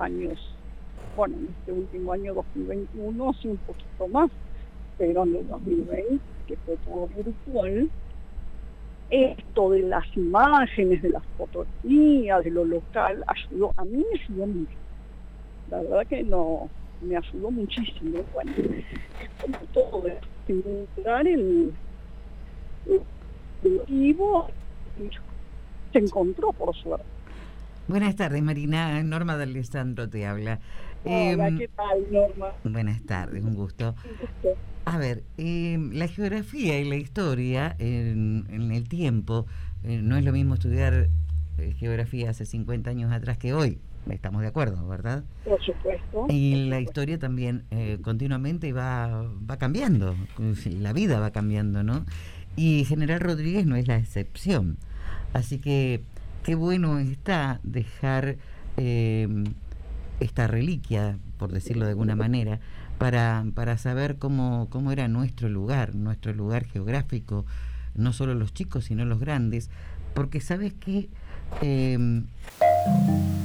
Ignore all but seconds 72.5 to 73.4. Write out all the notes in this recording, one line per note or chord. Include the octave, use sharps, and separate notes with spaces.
F#2 D#5 F5
C#3 E3 G3
F#2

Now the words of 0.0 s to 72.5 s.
años, bueno, en este último año 2021 sí un poquito más, pero en el 2020, que fue todo virtual, esto de las imágenes, de las fotografías, de lo local, ayudó, a mí me ayudó mucho. La verdad que no, me ayudó muchísimo. Bueno, como todo, encontrar el, y se encontró por suerte. Buenas tardes, Marina. Norma de Alessandro te habla. Hola, Em, ¿qué tal, Norma? Buenas tardes, un gusto. A ver, eh, la geografía y la historia en, en el tiempo, eh, no es lo mismo estudiar eh, geografía hace 50 años atrás que hoy, estamos de acuerdo, ¿verdad? Por supuesto. Y la historia también eh, continuamente va, va cambiando, la vida va cambiando, ¿no? Y General Rodríguez no es la excepción. Así que qué bueno está dejar eh, esta reliquia, por decirlo de alguna manera, para, para saber cómo, cómo era nuestro lugar, nuestro lugar geográfico, no solo los chicos, sino los grandes, porque sabes que